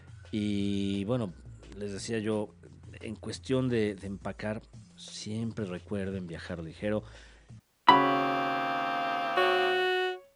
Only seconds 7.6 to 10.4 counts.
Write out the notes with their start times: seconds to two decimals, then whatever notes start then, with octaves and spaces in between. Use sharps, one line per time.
7.89 D#2 C#3 C4 C#4 F#4 F5 B5
9.37 F#4 C#5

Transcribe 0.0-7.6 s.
Y bueno, les decía yo, en cuestión de, empacar, siempre recuerden viajar ligero.